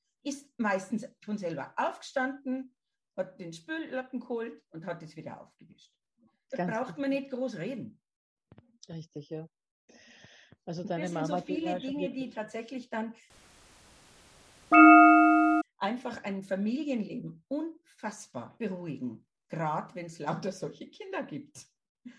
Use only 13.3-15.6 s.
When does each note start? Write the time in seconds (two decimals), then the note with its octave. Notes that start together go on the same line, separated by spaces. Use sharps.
14.72 D#4 F5 D#6 F6 C#7 E7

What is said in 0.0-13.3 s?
ist meistens von selber aufgestanden, hat den Spüllappen geholt und hat es wieder aufgewischt. Da Ganz braucht man nicht groß reden. Richtig, ja. Also deine das Mama. Sind so viele Dinge, die tatsächlich dann